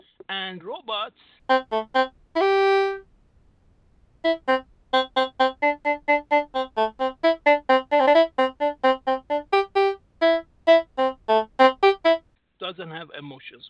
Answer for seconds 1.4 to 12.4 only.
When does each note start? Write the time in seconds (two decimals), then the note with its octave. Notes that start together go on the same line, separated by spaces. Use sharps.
1.50 C4
1.72 A3
1.95 C4
2.36 E4
2.41 G4
4.25 E4
4.48 C4
4.93 C4
5.16 C4
5.40 C4
5.62 D4
5.85 D4
6.08 D4
6.32 D4
6.55 C4
6.77 A3
7.00 C4
7.24 E4
7.46 D4
7.69 C4
7.92 D4
8.00 C4
8.07 D4
8.15 E4
8.38 C4
8.61 D4
8.84 C4
9.07 C4
9.30 D4
9.53 G4
9.76 G4
10.22 E4
10.68 E4
10.98 C4
11.29 A3
11.60 C4
11.83 G4
12.05 E4